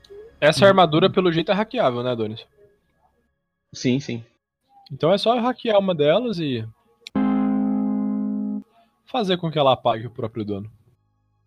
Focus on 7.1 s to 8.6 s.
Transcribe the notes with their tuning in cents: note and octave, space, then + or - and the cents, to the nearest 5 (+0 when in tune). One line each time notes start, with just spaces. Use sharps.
G#3 +0 C4 +0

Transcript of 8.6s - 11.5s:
fazer com que ela apague o próprio dono.